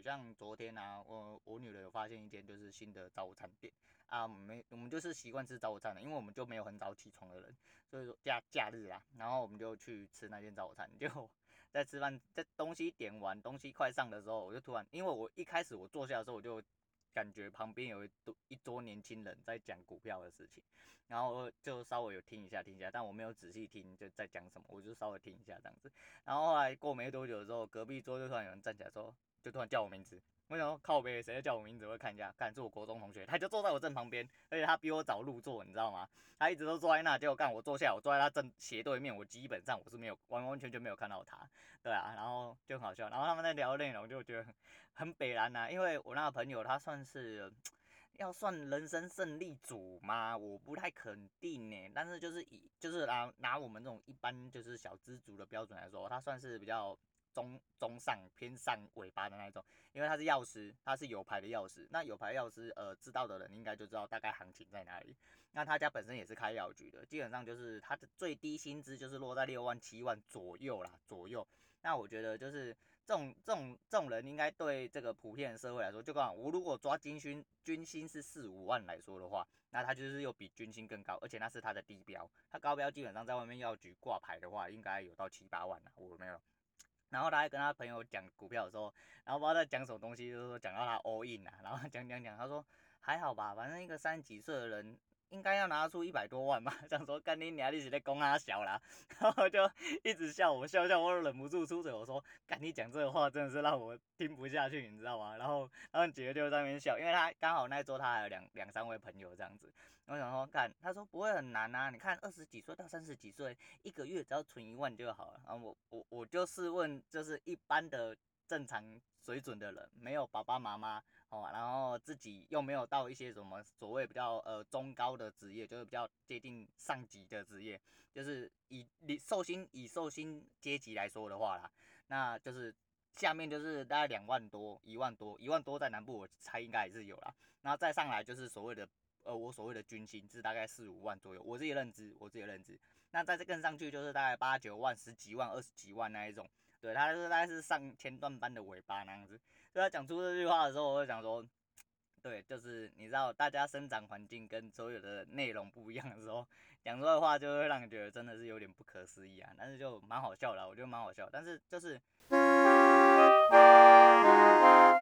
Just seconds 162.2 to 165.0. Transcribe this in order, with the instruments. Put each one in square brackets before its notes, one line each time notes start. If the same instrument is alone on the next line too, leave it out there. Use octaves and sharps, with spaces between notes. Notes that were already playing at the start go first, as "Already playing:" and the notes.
[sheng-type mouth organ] C#4 F4 C#5
[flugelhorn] G4
[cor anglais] D#5
[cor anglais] A#3 [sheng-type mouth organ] F4 G#4 [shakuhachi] D5 [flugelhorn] G5
[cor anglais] G#3 [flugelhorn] D#4 [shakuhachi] F#4
[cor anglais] C4 [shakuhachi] F5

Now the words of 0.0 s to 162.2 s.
像昨天啊，我我女儿有发现一间就是新的早餐店啊，我们我们就是习惯吃早餐的，因为我们就没有很早起床的人，所以说假假日啦，然后我们就去吃那间早餐。就在吃饭，在东西点完，东西快上的时候，我就突然，因为我一开始我坐下的时候我就。感觉旁边有一桌一桌年轻人在讲股票的事情，然后就稍微有听一下听一下，但我没有仔细听就在讲什么，我就稍微听一下这样子。然后后来过没多久的时候，隔壁桌就突然有人站起来说，就突然叫我名字。我想说靠北，谁在叫我名字？我看一下，看是我国中同学，他就坐在我正旁边，而且他比我早入座，你知道吗？他一直都坐在那，结果干我坐下，我坐在他正斜对面，我基本上我是没有完完全全没有看到他，对啊，然后就很好笑，然后他们在聊的内容就觉得很北然呐，因为我那个朋友他算是要算人生胜利组吗？我不太肯定呢，但是就是以就是拿拿我们这种一般就是小资族的标准来说，他算是比较。中中上偏上尾巴的那一种，因为他是药师，他是有牌的药师。那有牌药师，呃，知道的人应该就知道大概行情在哪里。那他家本身也是开药局的，基本上就是他的最低薪资就是落在六万七万左右啦，左右。那我觉得就是这种这种这种人，应该对这个普遍的社会来说，就刚好我如果抓军薪，军薪是四五万来说的话，那他就是又比军薪更高，而且那是他的低标，他高标基本上在外面药局挂牌的话，应该有到七八万啦，我没有。然后他还跟他朋友讲股票的时候，然后不知道在讲什么东西，就是说讲到他 all in 啊，然后讲讲讲，他说 还好吧，反正一个三十几岁的人。应该要拿出一百多万吧， 这样说干你娘，你是在供他小啦，然后就一直笑我，笑笑我都忍不住出嘴，我说干你讲这个话真的是让我听不下去，你知道吗？然后然后几个就在那边笑，因为他刚好那一桌他还有两两三位朋友这样子，我想说干，他说不会很难啊，你看二十几岁到三十几岁，一个月只要存一万就好了，然后我我我就是问，就是一般的。正常水准的人，没有爸爸妈妈哦，然后自己又没有到一些什么所谓比较呃中高的职业，就是比较接近上级的职业，就是以你寿星以寿星阶级来说的话啦，那就是下面就是大概两万多、一万多、一万多在南部我猜应该也是有啦，然后再上来就是所谓的呃我所谓的军薪是大概四五万左右，我自己认知，我自己认知，那再更上去就是大概八九万、十几万、二十几万那一种。对，他就是大概是上前段班的尾巴那样子，所以他讲出这句话的时候，我就想说，对，就是你知道，大家生长环境跟所有的内容不一样的时候，讲出来的话就会让你觉得真的是有点不可思议啊，但是就蛮好笑的，我觉得蛮好笑，但是就是